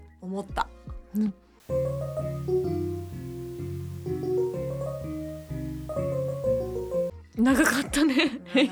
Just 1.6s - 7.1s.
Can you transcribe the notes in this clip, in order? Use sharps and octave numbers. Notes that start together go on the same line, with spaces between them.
D#2 C#3 F3 C5
C#5
D#5
D#2 C#3 F3 D#5
F#4
F#2 D#3 F4
C#2 C3 F3
F#2 C#3 F3
F2 C3 D#3 F#4
F#4
A#4
C#2 C#3 F3 C5
C#5
C#5
D#5
D#2 D#3
C2 C3 D#3
D#5
F2 C#3 F3 C#5
C5
C#5
C2 A#2 F3 C5
F#4
A#4
F3 C5